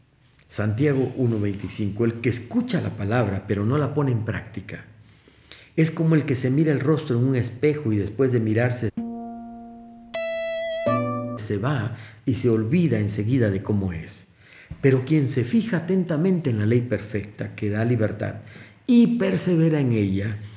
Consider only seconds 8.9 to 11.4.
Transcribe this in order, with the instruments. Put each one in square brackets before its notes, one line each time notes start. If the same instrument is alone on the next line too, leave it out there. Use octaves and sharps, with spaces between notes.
[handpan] A#3
[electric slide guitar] E5
[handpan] A#2 B3 D5